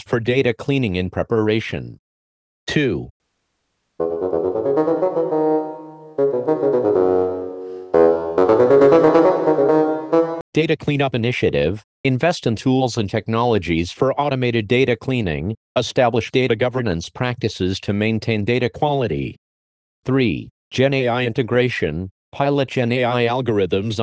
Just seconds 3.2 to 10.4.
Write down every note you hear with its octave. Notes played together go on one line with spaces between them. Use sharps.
E2
E2
F#2
E2
F#2
A2
C#3
D#3
E3
F#3
E3
D#3
C#3
B2
D#3
C#3
B2
G#2
F#2
E2
F#2
A2
B2
C#3
C#3
E3
D#3
E3
F#3
D#3
C#3
D#3
E3